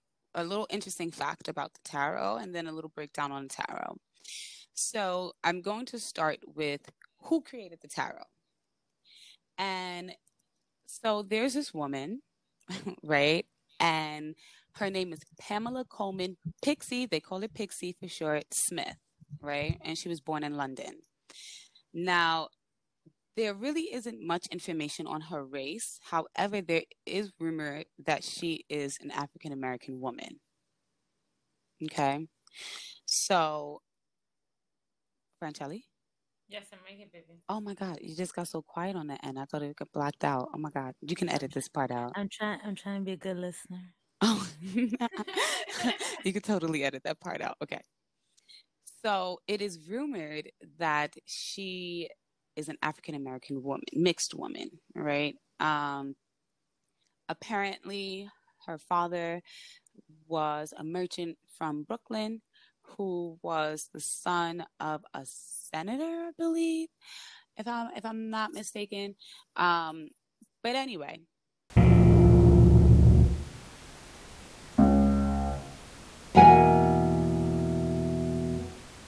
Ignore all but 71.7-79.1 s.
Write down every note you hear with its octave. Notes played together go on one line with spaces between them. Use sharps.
D1 B1 A#2 F3
C#2
E2 B2 A#3 A#4 F#5 G#5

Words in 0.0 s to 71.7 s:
a little interesting fact about the tarot and then a little breakdown on the tarot. So I'm going to start with who created the tarot. And so there's this woman, right? And her name is Pamela Colman Pixie. They call it Pixie for short, Smith, right? And she was born in London. Now, there really isn't much information on her race. However, there is rumor that she is an African American woman. Okay. So, Franchelli? Yes, I'm making baby. Oh my God, you just got so quiet on the end. I thought it got blacked out. Oh my God, you can edit this part out. I'm trying. I'm trying to be a good listener. Oh, you could totally edit that part out. Okay. So it is rumored that she is an African American woman, mixed woman, right? Um, apparently, her father was a merchant from Brooklyn who was the son of a senator, I believe, if I'm if I'm not mistaken. Um, but anyway,